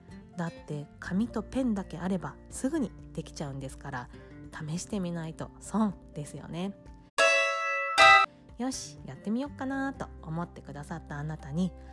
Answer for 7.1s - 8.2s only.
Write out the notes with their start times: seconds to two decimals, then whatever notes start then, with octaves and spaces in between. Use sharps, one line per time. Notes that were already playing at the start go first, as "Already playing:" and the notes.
7.18 C#5 E5
7.98 G4 E5 D#6 E6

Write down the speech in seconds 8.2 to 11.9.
よしやってみようかなと思ってくださったあなたに